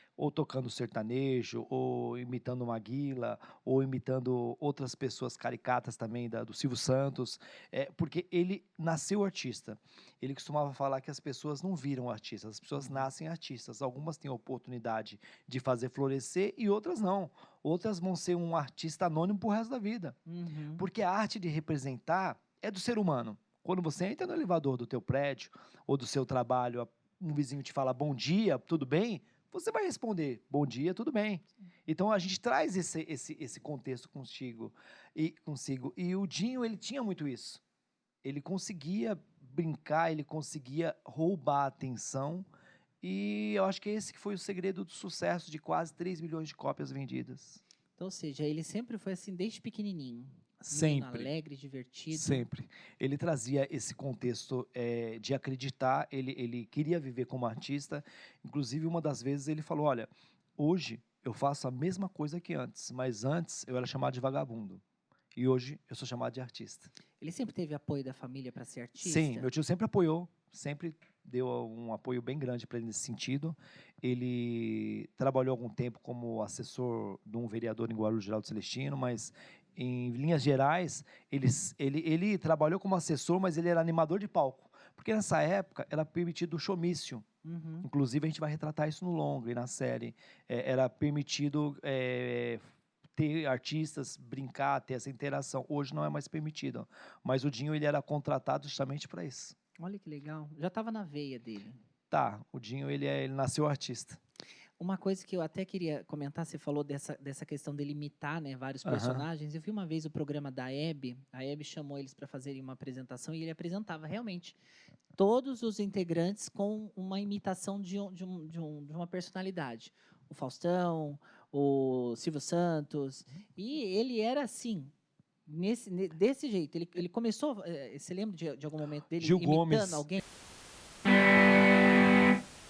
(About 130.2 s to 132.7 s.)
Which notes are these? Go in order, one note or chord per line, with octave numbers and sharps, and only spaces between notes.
G3 B3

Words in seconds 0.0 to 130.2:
ou tocando sertanejo, ou imitando Maguila, ou imitando outras pessoas caricatas também da, do Silvio Santos, é, porque ele nasceu artista. Ele costumava falar que as pessoas não viram artistas, as pessoas nascem artistas. Algumas têm a oportunidade de fazer florescer e outras não. Outras vão ser um artista anônimo pro resto da vida. Uhum. Porque a arte de representar é do ser humano. Quando você entra no elevador do teu prédio ou do seu trabalho, um vizinho te fala bom dia, tudo bem? Você vai responder bom dia, tudo bem. Então a gente traz esse, esse, esse contexto consigo e consigo. E o Dinho ele tinha muito isso. Ele conseguia brincar, ele conseguia roubar a atenção. E eu acho que esse que foi o segredo do sucesso de quase 3 milhões de cópias vendidas. Então, ou seja, ele sempre foi assim desde pequenininho. Sempre. Alegre, divertido. Sempre. Ele trazia esse contexto é, de acreditar, ele, ele queria viver como artista. Inclusive, uma das vezes ele falou: Olha, hoje eu faço a mesma coisa que antes, mas antes eu era chamado de vagabundo. E hoje eu sou chamado de artista. Ele sempre teve apoio da família para ser artista? Sim, meu tio sempre apoiou, sempre deu um apoio bem grande para ele nesse sentido. Ele trabalhou algum tempo como assessor de um vereador em Guarulhos Geraldo Celestino, mas em linhas gerais, ele, ele, ele trabalhou como assessor, mas ele era animador de palco. Porque nessa época era permitido o showmício. Uhum. Inclusive, a gente vai retratar isso no longo e na série. É, era permitido é, ter artistas, brincar, ter essa interação. Hoje não é mais permitido. Mas o Dinho ele era contratado justamente para isso. Olha que legal. Já estava na veia dele. Tá, o Dinho ele, é, ele nasceu artista. Uma coisa que eu até queria comentar, você falou dessa, dessa questão de limitar né, vários Aham. personagens. Eu vi uma vez o programa da Hebe, a Hebe chamou eles para fazerem uma apresentação e ele apresentava realmente todos os integrantes com uma imitação de, um, de, um, de, um, de uma personalidade. O Faustão, o Silvio Santos. E ele era assim, nesse, ne- desse jeito. Ele, ele começou. eh, Você lembra de, de algum momento dele Gil imitando Gomes, alguém?